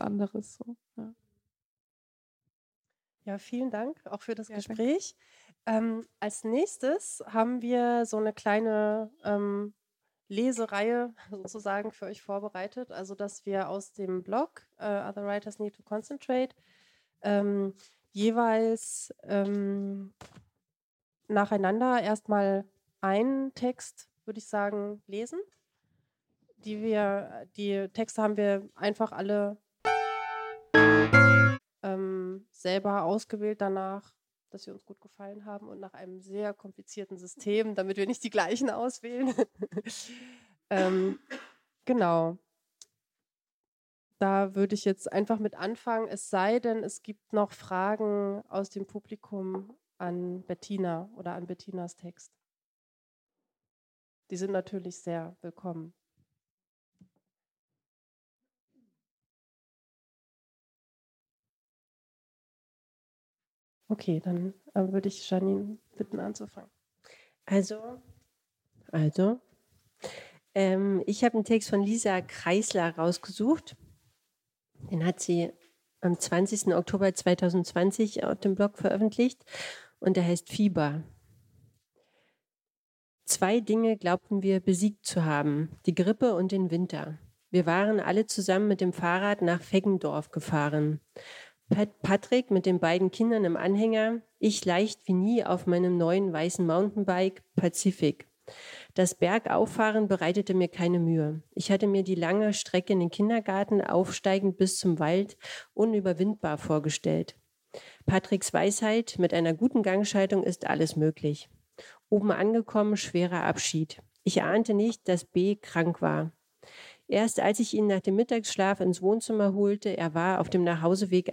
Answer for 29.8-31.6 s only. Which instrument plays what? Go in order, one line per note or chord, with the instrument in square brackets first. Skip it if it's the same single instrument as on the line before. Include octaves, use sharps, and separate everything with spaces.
[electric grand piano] A4 F#5 G5
[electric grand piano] A1 A2 [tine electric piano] D#4 A4 G#6
[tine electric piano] A2 C7 [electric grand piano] C4 C#5 [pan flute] F6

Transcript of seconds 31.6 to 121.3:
ähm, selber ausgewählt danach, dass sie uns gut gefallen haben und nach einem sehr komplizierten System, damit wir nicht die gleichen auswählen. ähm, Genau. Da würde ich jetzt einfach mit anfangen, es sei denn, es gibt noch Fragen aus dem Publikum an Bettina oder an Bettinas Text. Die sind natürlich sehr willkommen. Okay, dann äh, würde ich Janine bitten anzufangen. Also, also, ähm, ich habe einen Text von Lisa Kreisler rausgesucht. Den hat sie am 20. Oktober 2020 auf dem Blog veröffentlicht und der heißt Fieber. Zwei Dinge glaubten wir besiegt zu haben, die Grippe und den Winter. Wir waren alle zusammen mit dem Fahrrad nach Feggendorf gefahren. Pat Patrick mit den beiden Kindern im Anhänger, ich leicht wie nie auf meinem neuen weißen Mountainbike Pacific. Das Bergauffahren bereitete mir keine Mühe. Ich hatte mir die lange Strecke in den Kindergarten aufsteigend bis zum Wald unüberwindbar vorgestellt. Patricks Weisheit, mit einer guten Gangschaltung ist alles möglich. Oben angekommen, schwerer Abschied. Ich ahnte nicht, dass B krank war. Erst als ich ihn nach dem Mittagsschlaf ins Wohnzimmer holte, er war auf dem Nachhauseweg